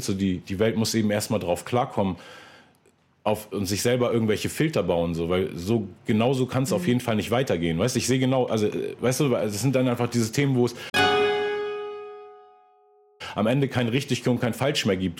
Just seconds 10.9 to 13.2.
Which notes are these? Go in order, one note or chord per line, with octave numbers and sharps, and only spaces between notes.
G#4 F#5 G#5